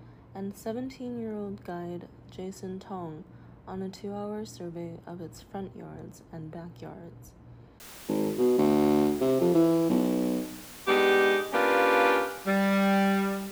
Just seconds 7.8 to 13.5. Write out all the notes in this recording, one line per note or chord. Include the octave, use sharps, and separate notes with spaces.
G#1
B2
D2
C3
F2
E3
B1
G#3 B3 D4 D#4 G4
A#3 C#4 D4 F4 G4 B4
G3